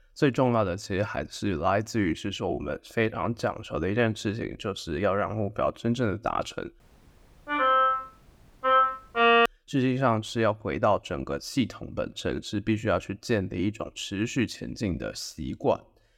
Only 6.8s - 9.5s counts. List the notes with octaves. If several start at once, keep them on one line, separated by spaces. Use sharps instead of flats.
D4
C4
C4
A#3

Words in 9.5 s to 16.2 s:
实际上是要回到整个系统本身，是必须要去建立一种持续前进的习惯。